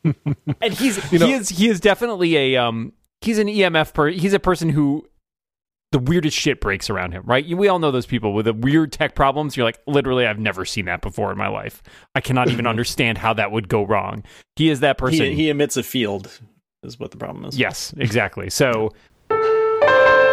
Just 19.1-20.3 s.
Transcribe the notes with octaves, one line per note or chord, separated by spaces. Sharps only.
A4
D5
C5
C5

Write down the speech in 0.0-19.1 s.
and he's You know- he is he is definitely a um he's an EMF per he's a person who the weirdest shit breaks around him, right? We all know those people with the weird tech problems. You're like, literally, I've never seen that before in my life. I cannot even understand how that would go wrong. He is that person. He, he emits a field, is what the problem is. Yes, exactly. So